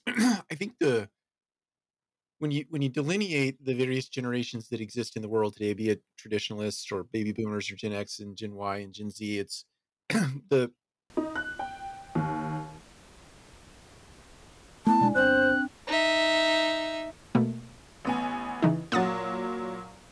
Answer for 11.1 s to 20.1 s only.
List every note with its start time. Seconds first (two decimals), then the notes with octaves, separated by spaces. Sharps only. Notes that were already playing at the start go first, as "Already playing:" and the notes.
11.17 D#4
11.35 F#6
11.59 G5
12.15 D#2
14.87 A3 B3 E4 A5
15.01 B2 G#3 D4 D5 G#5
15.15 G1 C4 D4 C5 G5 F#6
15.87 D#4 E5
17.35 B2 A3 A#3
18.05 A1 B3 G#5
18.62 C#3 E3 D#4
18.92 A#2 F#3 F#5 D#6 A6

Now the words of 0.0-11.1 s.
I think the when you when you delineate the various generations that exist in the world today, be it traditionalists or baby boomers or Gen X and Gen Y and Gen Z, it's the